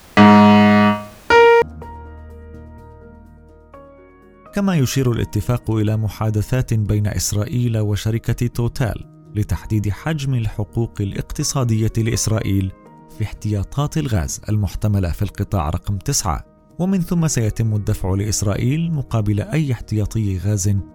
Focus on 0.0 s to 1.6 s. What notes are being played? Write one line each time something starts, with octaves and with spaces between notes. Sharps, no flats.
G#2
A#4